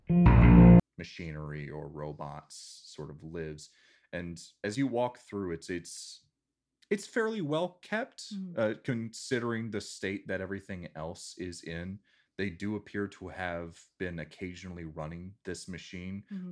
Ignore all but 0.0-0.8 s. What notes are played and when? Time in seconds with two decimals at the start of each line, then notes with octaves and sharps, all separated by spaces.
0.09 F3
0.25 A#1
0.41 A#1
0.57 F3